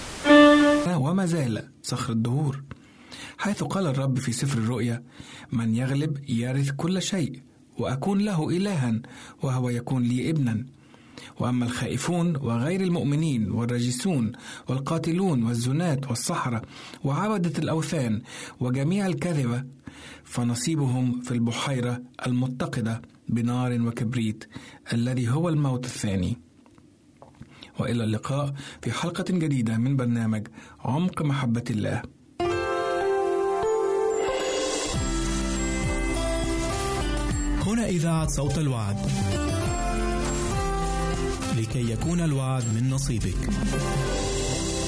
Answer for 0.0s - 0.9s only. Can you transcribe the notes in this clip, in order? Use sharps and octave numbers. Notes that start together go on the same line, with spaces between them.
D4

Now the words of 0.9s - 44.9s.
وما زال صخر الدهور؟ حيث قال الرب في سفر الرؤيا من يغلب يرث كل شيء وأكون له الها وهو يكون لي ابنا وأما الخائفون وغير المؤمنين والرجسون والقاتلون والزناة والسحرة وعبدة الأوثان وجميع الكذبة فنصيبهم في البحيرة المتقدة بنار وكبريت الذي هو الموت الثاني. وإلى اللقاء في حلقة جديدة من برنامج عمق محبة الله. هنا إذاعة صوت الوعد. لكي يكون الوعد من نصيبك.